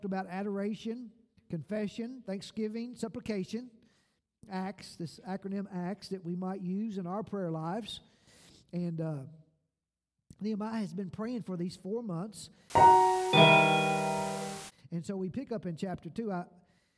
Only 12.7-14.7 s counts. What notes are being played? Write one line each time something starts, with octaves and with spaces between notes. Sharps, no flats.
F#4 F#5 A#5
D#3 G3 B4 E5